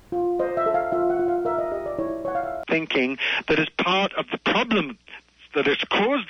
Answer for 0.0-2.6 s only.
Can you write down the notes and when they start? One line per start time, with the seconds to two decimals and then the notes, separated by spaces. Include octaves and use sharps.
0.12 F4
0.39 C5 D#5
0.57 E5
0.66 A4
0.74 F5
0.92 F4 E5
1.10 F#5
1.19 F4
1.28 F5
1.45 A#4 E5
1.58 D#5
1.72 G4 D#5
1.86 D5
1.99 E4 C#5
2.25 C#5 F#5
2.35 F5
2.44 E5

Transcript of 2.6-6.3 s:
thinking that is part of the problem that has caused